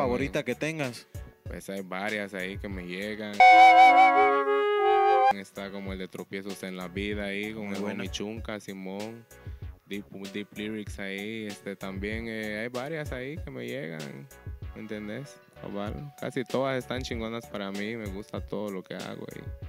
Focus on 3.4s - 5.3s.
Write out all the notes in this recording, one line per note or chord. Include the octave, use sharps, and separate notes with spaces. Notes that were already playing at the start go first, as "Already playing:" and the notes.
Already playing: C5 F#5
E4
C#4
G#4
G#4
F#4 G5
C5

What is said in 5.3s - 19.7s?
Está como el de tropiezos en la vida ahí, con Muy el homie Chunca, Simón. Deep, deep lyrics ahí. Este, también eh, hay varias ahí que me llegan. ¿Me entendés? Casi todas están chingonas para mí. Me gusta todo lo que hago ahí.